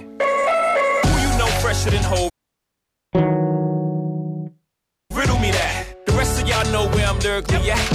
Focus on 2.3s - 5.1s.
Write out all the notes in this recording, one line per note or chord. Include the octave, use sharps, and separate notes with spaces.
D#3 E3 F#3